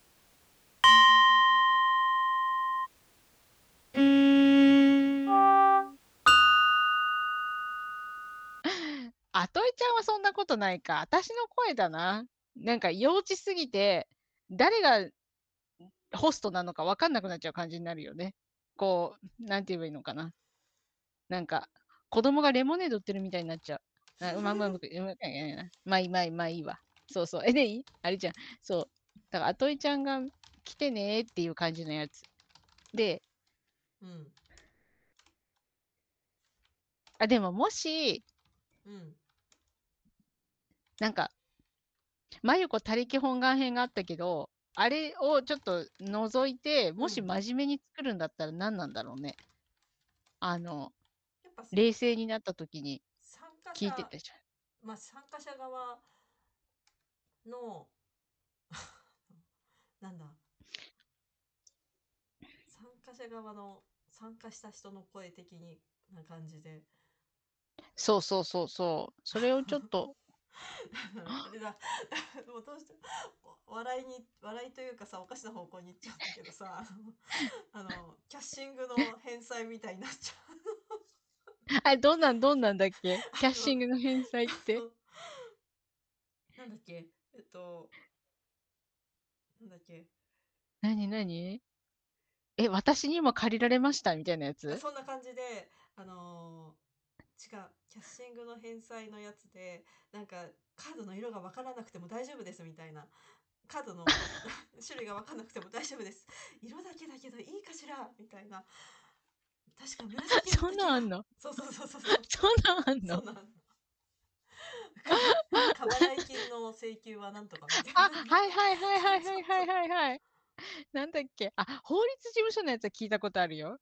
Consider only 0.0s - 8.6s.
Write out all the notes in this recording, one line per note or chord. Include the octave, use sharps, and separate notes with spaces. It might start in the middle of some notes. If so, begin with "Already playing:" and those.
C6 A#6 G7
C#4
G4
D#6 F#6 F7